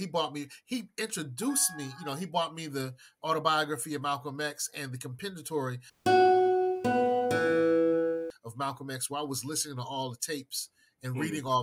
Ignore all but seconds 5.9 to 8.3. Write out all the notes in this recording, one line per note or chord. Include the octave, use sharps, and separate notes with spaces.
F#4
B3
E3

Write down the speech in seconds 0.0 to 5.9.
he bought me, he introduced me, you know, he bought me the autobiography of Malcolm X and the compendatory